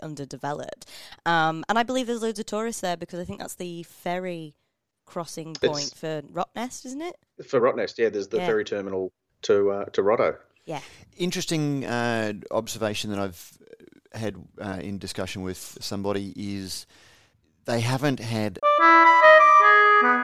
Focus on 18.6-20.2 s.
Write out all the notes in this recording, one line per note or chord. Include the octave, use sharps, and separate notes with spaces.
D5
E4
B5
D#5
D6
G#4
B3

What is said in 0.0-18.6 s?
underdeveloped um, and I believe there's loads of tourists there because I think that's the ferry crossing It's- point for Rottnest isn't it For Rottnest, yeah, there's the Yeah. ferry terminal to uh, to Rotto. Yeah Interesting uh, observation that I've had uh, in discussion with somebody is they haven't had